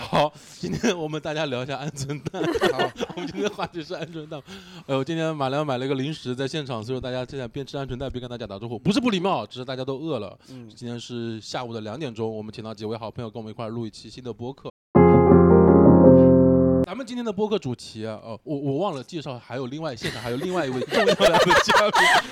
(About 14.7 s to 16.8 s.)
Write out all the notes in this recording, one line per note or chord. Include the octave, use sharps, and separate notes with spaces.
F2 F4 G#4
F2
G4
F2 F4 G#4
G#3 G4 A#4
G#3 C#4 F4
F2 C4 D#4
C3 C4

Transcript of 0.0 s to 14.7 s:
好，今天我们大家聊一下鹌鹑蛋。好，我们今天的话题是鹌鹑蛋。哎呦，今天马良买了一个零食在现场，所以说大家现在边吃鹌鹑蛋边跟大家打招呼，不是不礼貌，只是大家都饿了。嗯，今天是下午的两点钟，我们请到几位好朋友跟我们一块儿录一期新的播客。